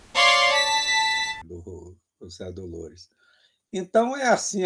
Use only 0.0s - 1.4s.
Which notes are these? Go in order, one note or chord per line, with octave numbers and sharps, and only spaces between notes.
C#5 D5 F5 C6
A5 B6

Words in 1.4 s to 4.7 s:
do José Dolores. Então é assim,